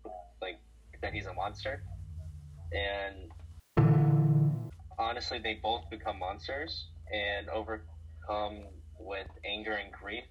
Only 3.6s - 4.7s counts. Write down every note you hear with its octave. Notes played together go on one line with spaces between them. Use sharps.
A#2 D3 E3